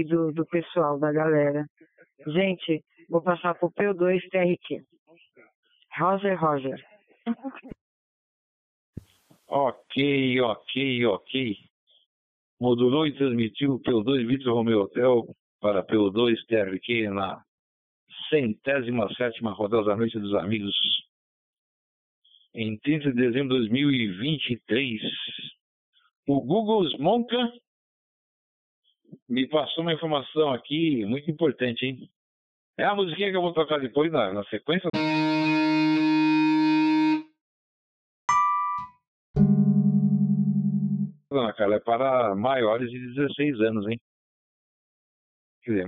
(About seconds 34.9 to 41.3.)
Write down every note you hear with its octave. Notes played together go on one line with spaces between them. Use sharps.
D#4 A#4
B5 D6
D3 G3 G#3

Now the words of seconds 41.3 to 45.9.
dona Carla, é para maiores de 16 anos, hein? Quer dizer,